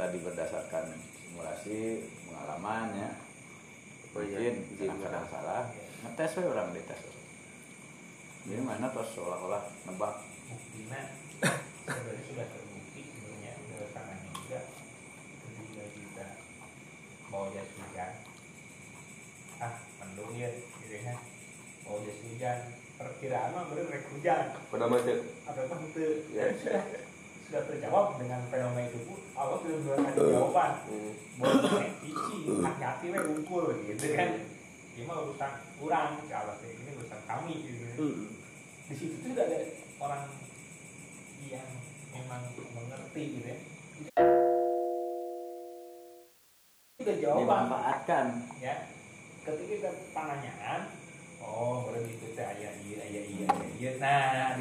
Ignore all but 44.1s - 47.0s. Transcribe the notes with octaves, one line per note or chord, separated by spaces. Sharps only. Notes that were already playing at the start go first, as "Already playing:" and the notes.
F4 B4 D#5 F5